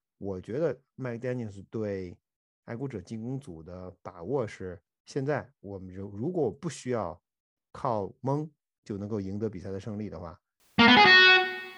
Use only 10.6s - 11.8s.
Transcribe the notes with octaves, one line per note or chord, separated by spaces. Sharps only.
A#3
B3
G#4
F#4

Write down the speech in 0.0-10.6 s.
我觉得麦丹尼斯对爱国者进攻组的把握是，现在我们如如果我不需要靠蒙就能够赢得比赛的胜利的话，